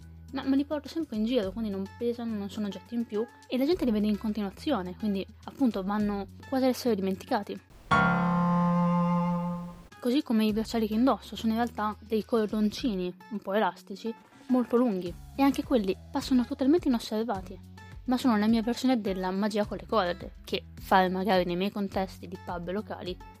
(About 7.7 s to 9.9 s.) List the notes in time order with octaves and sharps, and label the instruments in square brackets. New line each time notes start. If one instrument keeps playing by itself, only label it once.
[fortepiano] C#2 C#6 F6 [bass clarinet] F3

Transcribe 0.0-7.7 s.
Ma me li porto sempre in giro, quindi non pesano, non sono oggetti in più e la gente li vede in continuazione, quindi appunto vanno quasi ad essere dimenticati.